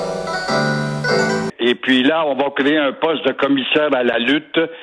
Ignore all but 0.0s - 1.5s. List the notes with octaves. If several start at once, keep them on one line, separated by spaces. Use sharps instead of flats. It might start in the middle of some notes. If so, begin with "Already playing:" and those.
Already playing: F#2 E3 G3
E4
F#4
D2 C3 G3 D4 E4 G4
B4
A1 G2 E3 A4 C5
F#5 A5
G5 B5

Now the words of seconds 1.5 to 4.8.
Et puis là, on va créer un poste de commissaire à la lutte,